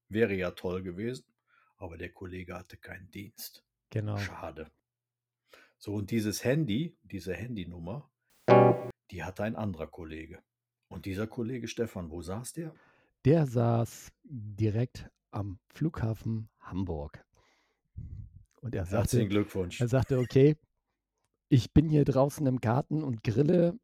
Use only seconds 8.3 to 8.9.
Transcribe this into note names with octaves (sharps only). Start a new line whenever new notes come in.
B2 G3 C#4